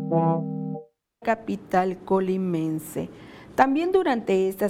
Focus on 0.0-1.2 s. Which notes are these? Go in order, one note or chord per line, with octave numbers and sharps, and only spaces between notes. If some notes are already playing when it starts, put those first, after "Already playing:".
Already playing: D#3 G3 C4
E3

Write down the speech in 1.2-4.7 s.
capital colimense. También durante esta